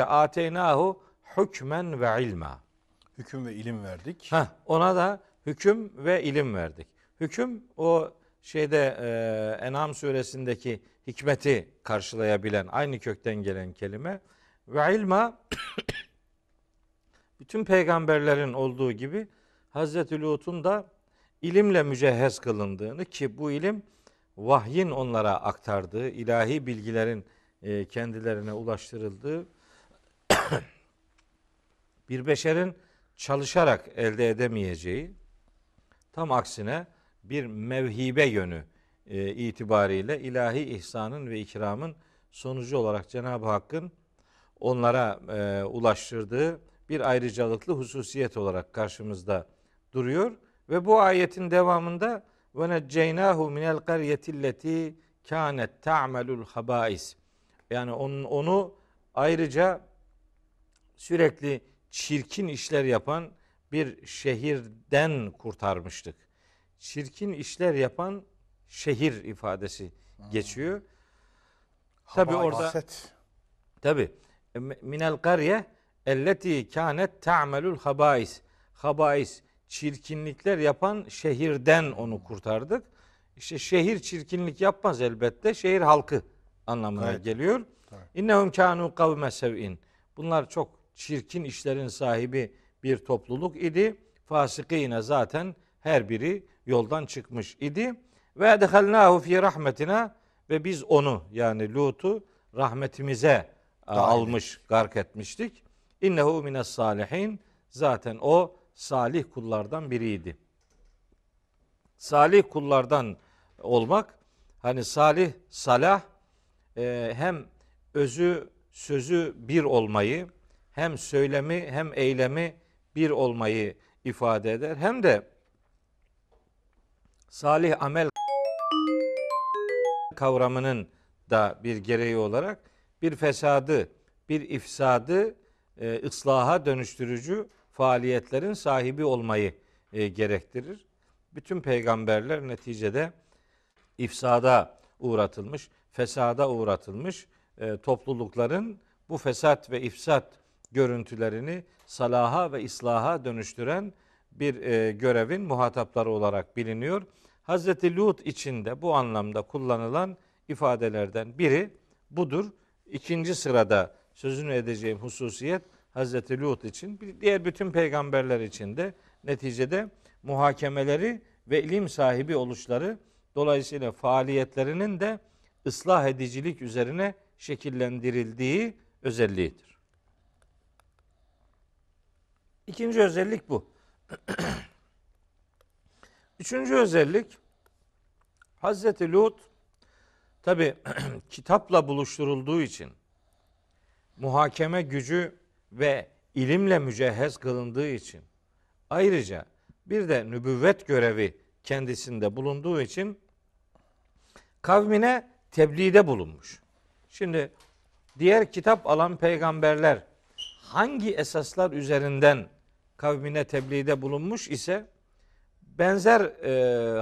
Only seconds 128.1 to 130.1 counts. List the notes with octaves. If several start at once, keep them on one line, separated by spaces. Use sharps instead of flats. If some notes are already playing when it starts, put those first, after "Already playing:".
G#5
C#5
E5
D6
D#4
C5
C5
D5
C6
G#4
B4
G#5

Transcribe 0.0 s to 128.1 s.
ateynahu hükmen ve ilma. Hüküm ve ilim verdik. Heh, ona da hüküm ve ilim verdik. Hüküm o şeyde e, En'am suresindeki hikmeti karşılayabilen aynı kökten gelen kelime ve ilma bütün peygamberlerin olduğu gibi Hazreti Lut'un da ilimle mücehhez kılındığını ki bu ilim vahyin onlara aktardığı, ilahi bilgilerin e, kendilerine ulaştırıldığı bir beşerin çalışarak elde edemeyeceği tam aksine bir mevhibe yönü e, itibariyle ilahi ihsanın ve ikramın sonucu olarak Cenab-ı Hakk'ın onlara e, ulaştırdığı bir ayrıcalıklı hususiyet olarak karşımızda duruyor. Ve bu ayetin devamında ve necceynahu minel qaryetilleti kanet ta'melul habais yani onun, onu ayrıca sürekli çirkin işler yapan bir şehirden kurtarmıştık. Çirkin işler yapan şehir ifadesi geçiyor. Tabi orada tabi minel karye elleti kanet ta'melul habais. Habais çirkinlikler yapan şehirden onu kurtardık. İşte şehir çirkinlik yapmaz elbette. Şehir halkı anlamına Evet. geliyor. İnnehum kanu kavme sev'in. Bunlar çok çirkin işlerin sahibi bir topluluk idi. Fasikine zaten her biri yoldan çıkmış idi. Ve edhalnahu fi rahmetina ve biz onu yani Lut'u rahmetimize a, Dahil almış, gark etmiştik. İnnehu mines salihin. Zaten o salih kullardan biriydi. salih kullardan olmak hani salih salah e, hem özü sözü bir olmayı hem söylemi hem eylemi bir olmayı ifade eder. Hem de salih amel